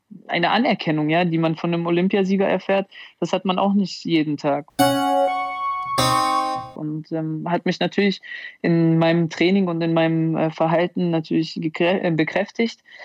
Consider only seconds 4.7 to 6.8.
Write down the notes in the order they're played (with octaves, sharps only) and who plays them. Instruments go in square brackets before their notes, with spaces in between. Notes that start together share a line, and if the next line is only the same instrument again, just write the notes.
[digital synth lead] C#4 [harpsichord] F#5
[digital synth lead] C#6
[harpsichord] C4 D#4